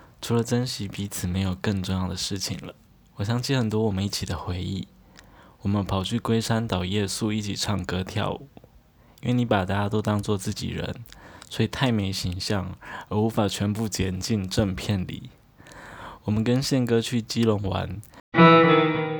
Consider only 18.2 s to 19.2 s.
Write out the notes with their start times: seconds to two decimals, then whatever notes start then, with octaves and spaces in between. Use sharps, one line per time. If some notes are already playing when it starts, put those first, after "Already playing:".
18.35 E3
18.66 D#3